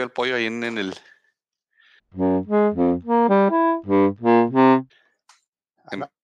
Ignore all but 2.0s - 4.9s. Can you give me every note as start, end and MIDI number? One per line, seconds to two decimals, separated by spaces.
2.14 2.38 42
2.47 2.69 56
2.74 2.93 41
3.05 3.27 58
3.29 3.47 55
3.51 3.75 64
3.86 4.07 43
4.20 4.44 46
4.50 4.75 48